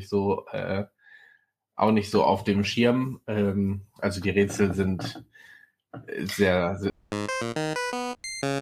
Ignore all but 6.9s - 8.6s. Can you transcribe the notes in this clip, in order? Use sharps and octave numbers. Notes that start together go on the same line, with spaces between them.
G#2
C5
A#2
D#3
B4
B3
C7
C#3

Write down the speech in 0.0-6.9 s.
ich so äh, auch nicht so auf dem Schirm. Ähm, also die Rätsel sind sehr,